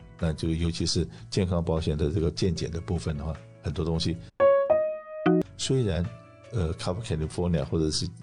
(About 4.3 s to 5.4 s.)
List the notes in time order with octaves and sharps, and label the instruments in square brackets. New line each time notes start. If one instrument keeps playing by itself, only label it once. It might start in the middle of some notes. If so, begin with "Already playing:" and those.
[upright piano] C#5
D#5
[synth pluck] F3 D#4 F#4